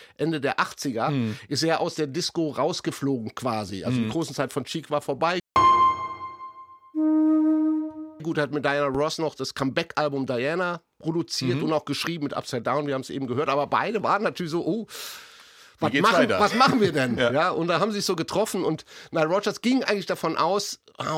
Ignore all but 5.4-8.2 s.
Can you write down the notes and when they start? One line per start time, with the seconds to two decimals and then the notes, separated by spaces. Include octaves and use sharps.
5.56 C6
6.95 D#4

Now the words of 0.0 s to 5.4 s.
Ende der 80er, ist er aus der Disco rausgeflogen quasi. Also die großen Zeit von Cheek war vorbei.